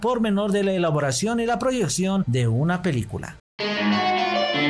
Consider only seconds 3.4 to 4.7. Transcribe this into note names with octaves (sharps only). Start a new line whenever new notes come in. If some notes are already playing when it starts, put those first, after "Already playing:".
G#3
G#2
F#4
F4
D5
D3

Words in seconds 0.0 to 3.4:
pormenor de la elaboración y la proyección de una película.